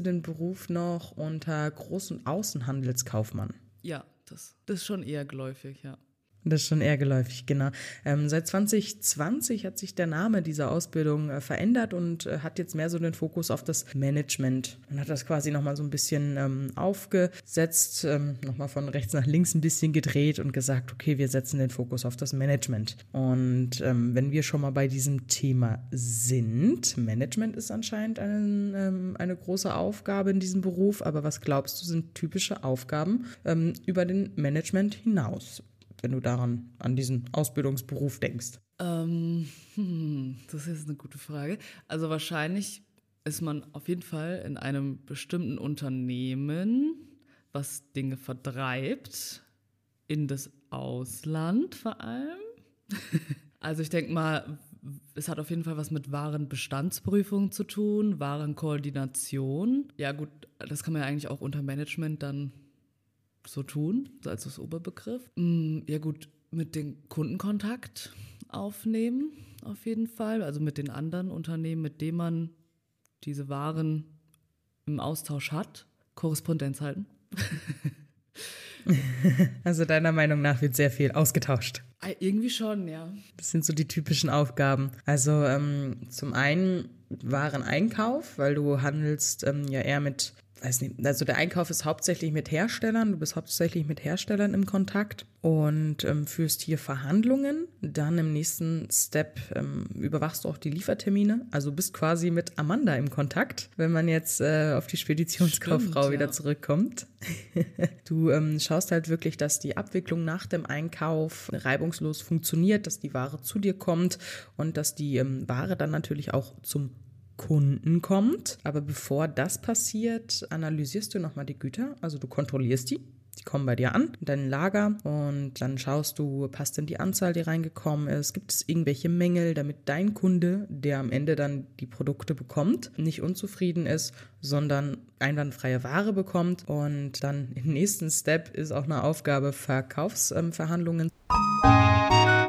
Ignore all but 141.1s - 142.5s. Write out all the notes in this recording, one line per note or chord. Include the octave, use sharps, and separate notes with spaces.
D3 G#3 A#5 B5 D#6
F#2 A2 C#4 D#5 G#5 C6
A2 D#4 F#4 A#5
F#6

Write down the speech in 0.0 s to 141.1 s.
du den Beruf noch unter Groß- und Außenhandelskaufmann. Ja, das, das ist schon eher geläufig, ja. Das ist schon eher geläufig, genau. Ähm, seit 2020 hat sich der Name dieser Ausbildung äh, verändert und äh, hat jetzt mehr so den Fokus auf das Management. Man hat das quasi nochmal so ein bisschen ähm, aufgesetzt, ähm, nochmal von rechts nach links ein bisschen gedreht und gesagt, okay, wir setzen den Fokus auf das Management. Und ähm, wenn wir schon mal bei diesem Thema sind, Management ist anscheinend ein, ähm, eine große Aufgabe in diesem Beruf, aber was glaubst du, sind typische Aufgaben ähm, über den Management hinaus? Wenn du daran, an diesen Ausbildungsberuf denkst? Ähm, hm, das ist eine gute Frage. Also wahrscheinlich ist man auf jeden Fall in einem bestimmten Unternehmen, was Dinge vertreibt, in das Ausland vor allem. also ich denke mal, es hat auf jeden Fall was mit Warenbestandsprüfung zu tun, Warenkoordination. Ja gut, das kann man ja eigentlich auch unter Management dann so tun, als das Oberbegriff. Mm, ja gut, mit dem Kundenkontakt aufnehmen, auf jeden Fall. Also mit den anderen Unternehmen, mit denen man diese Waren im Austausch hat. Korrespondenz halten. Also deiner Meinung nach wird sehr viel ausgetauscht. Ah, irgendwie schon, ja. Das sind so die typischen Aufgaben. Also ähm, zum einen Wareneinkauf, weil du handelst ähm, ja eher mit weiß nicht, also der Einkauf ist hauptsächlich mit Herstellern, du bist hauptsächlich mit Herstellern im Kontakt und ähm, führst hier Verhandlungen. Dann im nächsten Step ähm, überwachst du auch die Liefertermine, also bist quasi mit Amanda im Kontakt, wenn man jetzt äh, auf die Speditionskauffrau Stimmt, wieder ja. zurückkommt. du ähm, schaust halt wirklich, dass die Abwicklung nach dem Einkauf reibungslos funktioniert, dass die Ware zu dir kommt und dass die ähm, Ware dann natürlich auch zum Kunden kommt. Aber bevor das passiert, analysierst du nochmal die Güter, also du kontrollierst die. Die kommen bei dir an, in dein Lager und dann schaust du, passt denn die Anzahl, die reingekommen ist? Gibt es irgendwelche Mängel, damit dein Kunde, der am Ende dann die Produkte bekommt, nicht unzufrieden ist, sondern einwandfreie Ware bekommt und dann im nächsten Step ist auch eine Aufgabe, Verkaufsverhandlungen